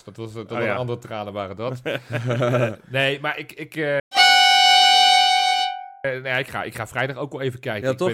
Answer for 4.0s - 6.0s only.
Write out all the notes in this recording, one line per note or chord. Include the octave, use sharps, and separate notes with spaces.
F#5 G5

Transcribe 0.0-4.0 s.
Dat was dat Oh, ja. andere tranen waren dat. nee, maar ik, ik, eh,